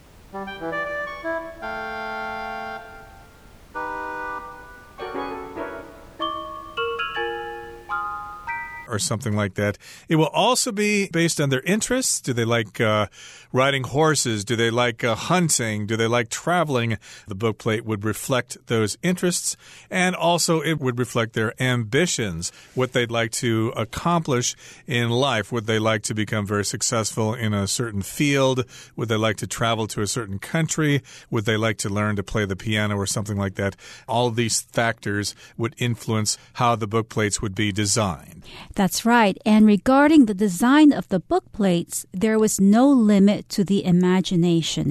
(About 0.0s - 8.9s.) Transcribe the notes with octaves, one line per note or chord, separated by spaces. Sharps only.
G3
G5
E3
D5
D5
C#6
E4
A3 F5 G5
D#4 G4 B4
F#4 A4 A#4 D5 G5 C#6
C#4 F#4 G#4 B4 C#6
A4
D4 E4 A#4 B4 C#5
E4 D#5 C#6 D6 G7
A#4 C#6 F6 E7 F#7
E6 F6 G#6 D#7 F7 F#7
F4 A#4 G#5 G#6 A6 F#7
G#5 C6 D#6 F6
A#5 G6 B6 D7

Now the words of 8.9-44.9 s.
or something like that. It will also be based on their interests. Do they like uh, riding horses? Do they like uh, hunting? Do they like traveling? The bookplate would reflect those interests and also it would reflect their ambitions, what they'd like to accomplish in life. Would they like to become very successful in a certain field? Would they like to travel to a certain certain country? Would they like to learn to play the piano or something like that? All these factors would influence how the book plates would be designed. That's right. And regarding the design of the book plates, there was no limit to the imagination.